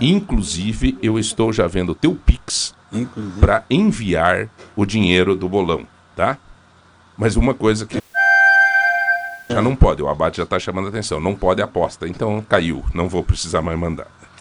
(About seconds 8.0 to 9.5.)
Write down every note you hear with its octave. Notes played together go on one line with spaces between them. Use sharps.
F5 G5 G6